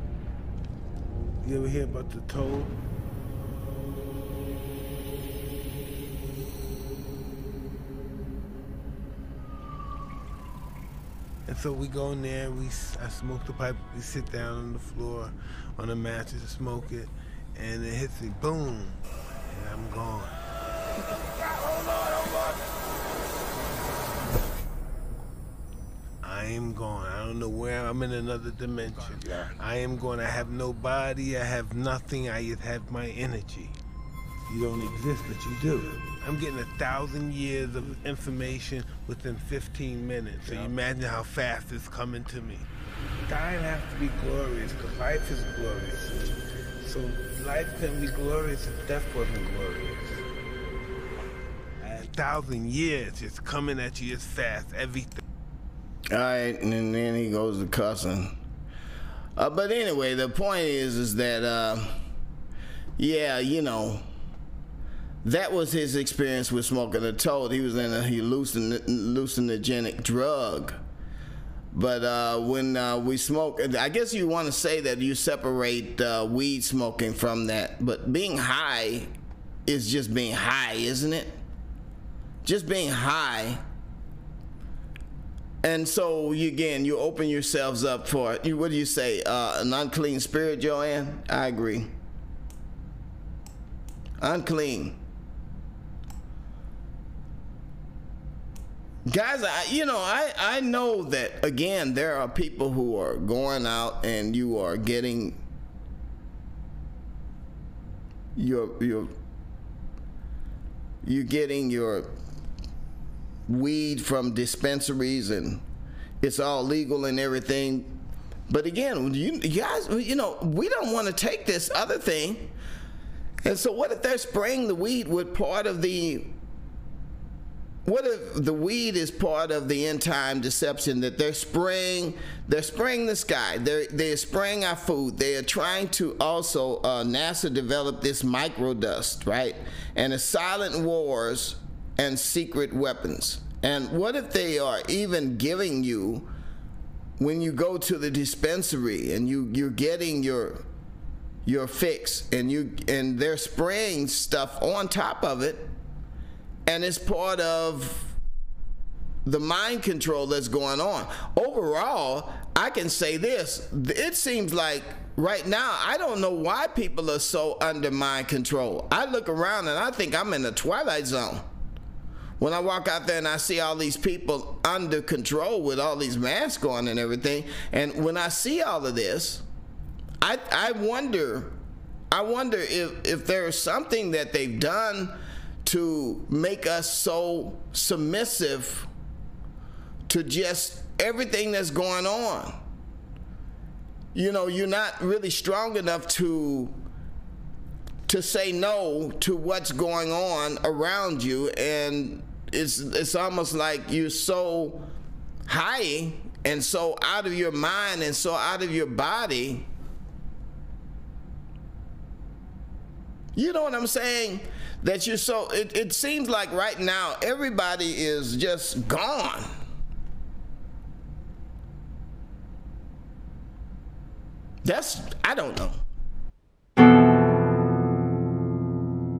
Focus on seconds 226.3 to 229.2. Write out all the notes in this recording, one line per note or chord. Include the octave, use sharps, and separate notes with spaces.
F2 B2 E3 A4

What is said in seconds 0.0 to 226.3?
You ever hear about the toad? And so we go in there, we I smoke the pipe, we sit down on the floor on a mattress and smoke it, and it hits me, boom, and I'm gone. I am gone. I don't know where I'm in another dimension. I am gone. I have no body. I have nothing. I have my energy. You don't exist, but you do. I'm getting a thousand years of information within 15 minutes. So you imagine how fast it's coming to me. Dying has to be glorious because life is glorious. So life can be glorious if death wasn't glorious. A thousand years just coming at you as fast, everything. All right, and then he goes to cussing. Uh, but anyway, the point is, is that, uh, yeah, you know, that was his experience with smoking a toad. He was in a hallucinogenic drug. But uh, when uh, we smoke, I guess you want to say that you separate uh, weed smoking from that. But being high is just being high, isn't it? Just being high. And so you, again, you open yourselves up for you. What do you say? Uh, an unclean spirit, Joanne? I agree. Unclean. guys I, you know I, I know that again there are people who are going out and you are getting your your you're getting your weed from dispensaries and it's all legal and everything. But again you, you guys you know we don't want to take this other thing. And so what if they're spraying the weed with part of the what if the weed is part of the end time deception that they're spraying they're spraying the sky they're they're spraying our food they are trying to also uh, nasa developed this microdust right? And the silent wars and secret weapons and what if they are even giving you when you go to the dispensary and you you're getting your your fix and you and they're spraying stuff on top of it and it's part of the mind control that's going on. Overall, I can say this it seems like right now, I don't know why people are so under mind control. I look around and I think I'm in the twilight zone. When I walk out there and I see all these people under control with all these masks on and everything, and when I see all of this, I, I wonder, I wonder if, if there's something that they've done to make us so submissive to just everything that's going on. You know, you're not really strong enough to to say no to what's going on around you and it's it's almost like you're so high and so out of your mind and so out of your body you know what i'm saying that you're so it, it seems like right now everybody is just gone That's, I don't know.